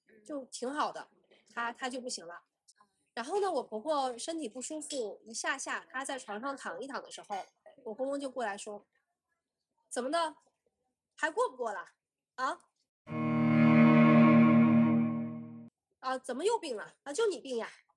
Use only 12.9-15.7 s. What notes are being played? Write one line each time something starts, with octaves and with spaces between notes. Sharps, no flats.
A#2 D#3